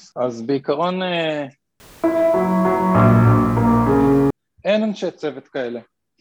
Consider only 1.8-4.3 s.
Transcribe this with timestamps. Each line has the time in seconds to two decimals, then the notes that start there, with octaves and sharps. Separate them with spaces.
2.04 E4
2.34 F#3
2.65 F#3
2.95 A#1
3.26 A#1
3.57 A#3
3.86 C#3